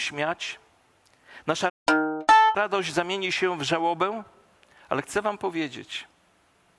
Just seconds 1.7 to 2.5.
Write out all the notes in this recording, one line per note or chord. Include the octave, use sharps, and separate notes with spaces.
D#3
A4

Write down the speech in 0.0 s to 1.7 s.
śmiać, nasza